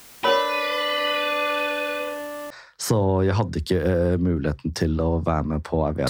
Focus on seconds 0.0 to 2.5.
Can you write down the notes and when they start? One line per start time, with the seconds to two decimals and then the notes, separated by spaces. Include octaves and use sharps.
0.24 D4 A#4 B4 C#5 B5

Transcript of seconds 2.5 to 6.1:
Så jeg hadde ikke uh, muligheten til å være med på Aveda.